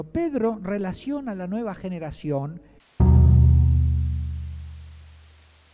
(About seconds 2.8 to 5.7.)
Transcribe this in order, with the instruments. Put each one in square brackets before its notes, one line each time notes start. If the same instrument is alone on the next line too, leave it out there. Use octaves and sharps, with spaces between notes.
[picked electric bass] D#2 B2 F#3